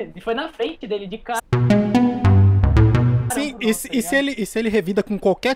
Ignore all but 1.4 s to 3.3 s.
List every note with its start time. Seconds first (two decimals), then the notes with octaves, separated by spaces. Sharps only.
1.53 B2
1.70 G#3
1.94 B3
2.24 G2
2.63 C#2
2.76 A2
2.94 B2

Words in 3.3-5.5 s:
Sim, pro e, gol, se- tá e se ele, e se ele revida com qualquer